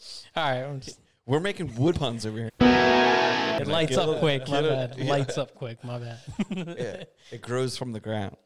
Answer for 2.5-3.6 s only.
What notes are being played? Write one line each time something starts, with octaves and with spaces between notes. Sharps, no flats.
B2 E3 A3 B3 A#4 G#5